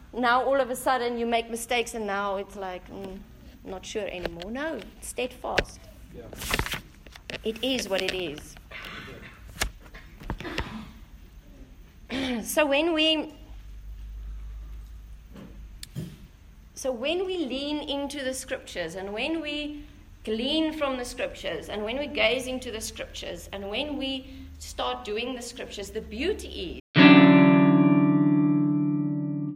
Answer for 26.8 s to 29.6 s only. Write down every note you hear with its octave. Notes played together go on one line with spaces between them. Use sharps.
D3 E3 F#3 G3 C#4 D4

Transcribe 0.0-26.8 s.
Now all of a sudden you make mistakes, and now it's like, mm, not sure anymore. No, steadfast. Yeah. It is what it is. so when we so when we lean into the scriptures and when we glean from the scriptures and when we gaze into the scriptures and when we start doing the scriptures the beauty